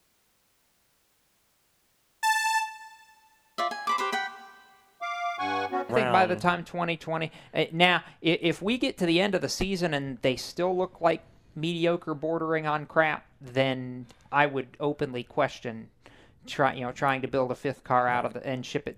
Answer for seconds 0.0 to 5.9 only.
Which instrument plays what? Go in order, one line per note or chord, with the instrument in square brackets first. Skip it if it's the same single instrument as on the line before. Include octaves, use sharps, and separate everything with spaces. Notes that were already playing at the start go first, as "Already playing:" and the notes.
[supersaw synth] A5
[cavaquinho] F4 D5 E5
G#5
C5 B5 D6
G4 B4 C5 B5
F#5 G5 B5
[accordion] F5 D6
G2 F#5 G#5 C#6
B3 C#4 F#4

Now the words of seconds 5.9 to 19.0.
I think by the time 2020, uh, now i- if we get to the end of the season and they still look like mediocre, bordering on crap, then I would openly question. Try, you know, trying to build a fifth car out of the and ship it